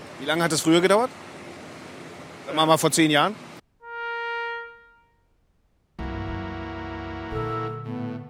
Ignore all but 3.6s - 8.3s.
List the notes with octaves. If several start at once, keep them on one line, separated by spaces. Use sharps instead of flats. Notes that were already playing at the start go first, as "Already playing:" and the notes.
A#4
C2 G2 E3 F#3 A#3
C2 F#2
A#2 D3 A4
A2 B3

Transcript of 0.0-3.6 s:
Wie lange hat es früher gedauert? Sagen wir mal vor zehn Jahren?